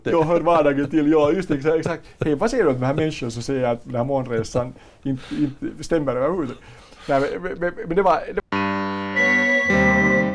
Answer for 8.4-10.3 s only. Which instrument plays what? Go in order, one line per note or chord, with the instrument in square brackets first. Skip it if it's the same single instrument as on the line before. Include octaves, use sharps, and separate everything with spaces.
[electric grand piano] G2 D#7
[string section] B3 C#5 [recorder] B6
[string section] D#2 C5 [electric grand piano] C3 G3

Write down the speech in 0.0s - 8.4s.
det? Jag hör vardagen till. Ja, just exakt. exakt. Hej, vad säger du om de här människorna som säger att den här månresan inte, inte stämmer överhuvudtaget? Nej, men, men, men, det, var, det